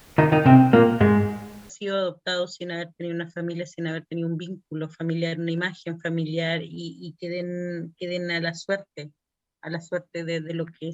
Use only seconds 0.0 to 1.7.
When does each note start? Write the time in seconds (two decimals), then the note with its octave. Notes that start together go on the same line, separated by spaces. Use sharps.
0.18 D#3 D#4
0.32 D#3 D#4
0.46 C3 C4
0.73 A#2 A#3
1.01 G#2 G#3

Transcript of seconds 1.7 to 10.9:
sido adoptados, sin haber tenido una familia, sin haber tenido un vínculo familiar, una imagen familiar y, queden, queden a la suerte a la suerte de, lo que